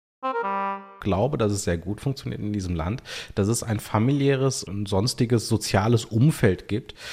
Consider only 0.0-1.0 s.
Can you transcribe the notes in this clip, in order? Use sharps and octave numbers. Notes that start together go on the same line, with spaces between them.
C4
A#4
G3